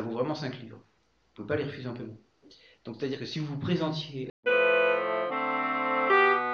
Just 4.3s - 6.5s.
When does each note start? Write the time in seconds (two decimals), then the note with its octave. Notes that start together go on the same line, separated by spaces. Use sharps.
4.47 A2 F3 A3 B4
5.27 D3 A3 C4
6.10 B2 B3 G4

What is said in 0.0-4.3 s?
vaut vraiment 5 livres. Vous ne pouvez pas les refuser en paiement. Donc c'est-à-dire que si vous vous présentiez